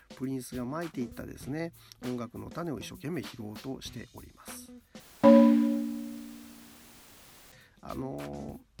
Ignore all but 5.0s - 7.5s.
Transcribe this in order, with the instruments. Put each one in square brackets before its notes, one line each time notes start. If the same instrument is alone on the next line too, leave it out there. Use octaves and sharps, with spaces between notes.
[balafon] A#3 D4 C#5 B5